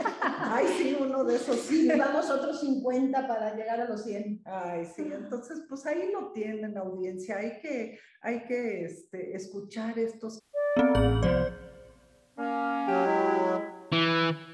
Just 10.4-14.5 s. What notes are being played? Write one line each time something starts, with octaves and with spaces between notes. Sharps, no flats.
D5
B3 C4
A1 G#4 F#7
C2 F3 B3 C5 D5
A#3 C#4
F#3 G4
G#3 E4
E3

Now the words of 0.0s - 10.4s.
Ay, sí, uno de esos sí. Vamos otros 50 para llegar a los 100. Ay, sí, entonces pues ahí lo tienen audiencia, hay que, hay que este, escuchar estos